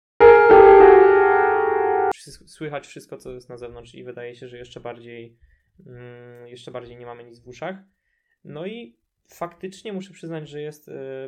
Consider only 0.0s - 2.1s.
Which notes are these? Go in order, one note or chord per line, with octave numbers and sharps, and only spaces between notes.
G#4 A#4
G4 A4
F#4 G#4